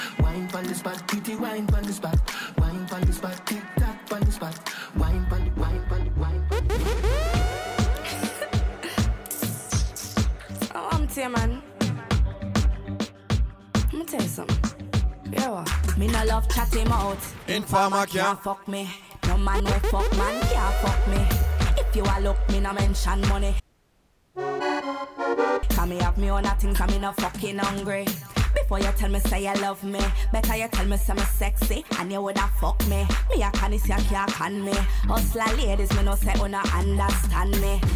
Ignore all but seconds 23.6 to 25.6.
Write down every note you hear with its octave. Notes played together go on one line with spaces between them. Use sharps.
C#3 F#4
D4 F#4 G#5 B5 F#6
C#4 C6
C#4 F4 A#4
C4 D4 G4 A#4 B4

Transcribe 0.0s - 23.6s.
Wine on the spot, pretty wine on the spot. Wine on the spot, tick tock on the spot. Wine on the wine on the wine. Oh, I'm tear, man. I'ma tell you something. Yeah, what? Me no love chat him out. Informer can't fuck me. No man no fuck man can't fuck me. If you a look, me no mention money.